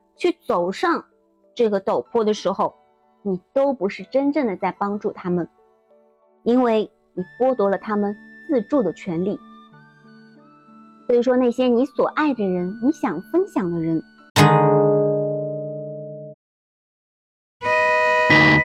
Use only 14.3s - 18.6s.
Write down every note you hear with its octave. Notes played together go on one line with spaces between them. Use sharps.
D3 D#3 G#3 G#4
B4 D#5
D2 D#4 B6